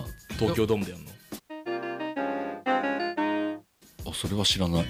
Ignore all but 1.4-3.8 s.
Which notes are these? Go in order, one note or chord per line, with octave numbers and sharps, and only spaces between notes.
D#4
C3 G3 A#3 F4
F4
D#4
G2 F3 G#3 C#4
G2 F3 G#3 C4
C#4
F4
G#2 F3 G#3 D#4